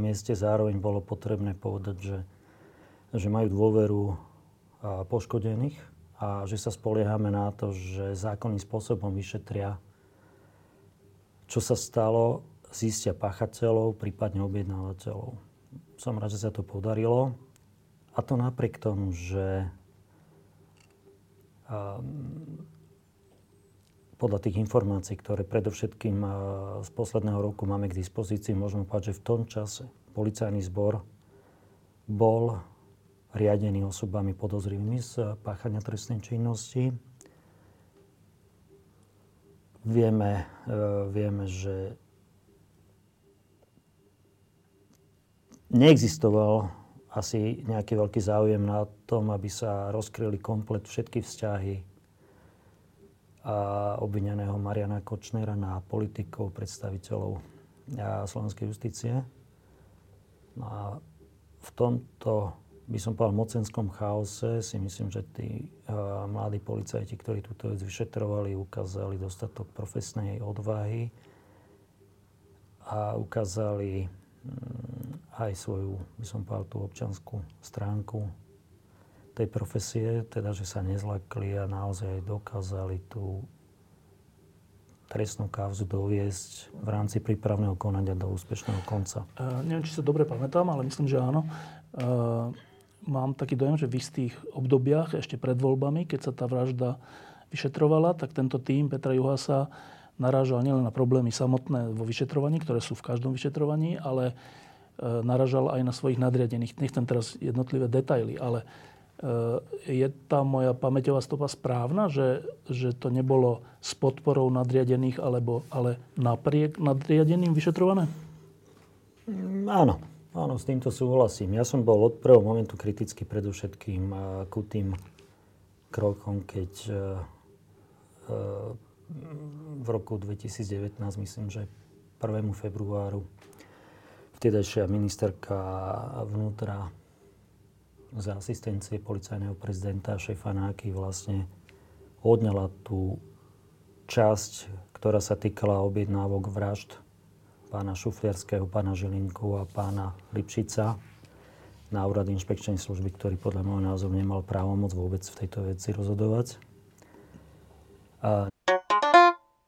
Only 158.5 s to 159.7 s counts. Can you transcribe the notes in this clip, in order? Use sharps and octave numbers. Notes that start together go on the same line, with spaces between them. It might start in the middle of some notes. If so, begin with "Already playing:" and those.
F#3
G#3
D4
F4